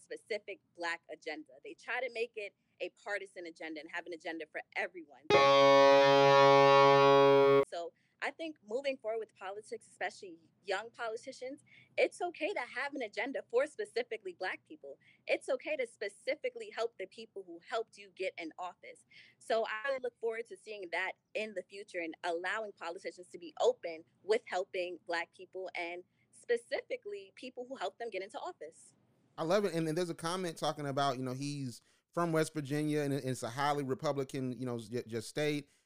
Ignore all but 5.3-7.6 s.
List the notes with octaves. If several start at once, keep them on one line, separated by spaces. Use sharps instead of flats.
G#4 C#5